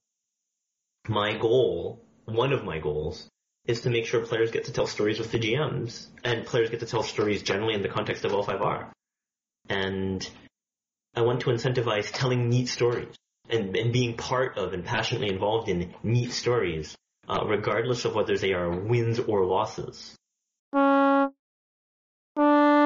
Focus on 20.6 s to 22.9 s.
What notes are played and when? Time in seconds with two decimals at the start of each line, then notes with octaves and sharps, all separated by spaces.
20.75 C#4
22.38 D4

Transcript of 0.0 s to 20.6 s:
my goal, one of my goals, is to make sure players get to tell stories with the GMs, and players get to tell stories generally in the context of L5R. And I want to incentivize telling neat stories and, and being part of and passionately involved in neat stories, uh, regardless of whether they are wins or losses.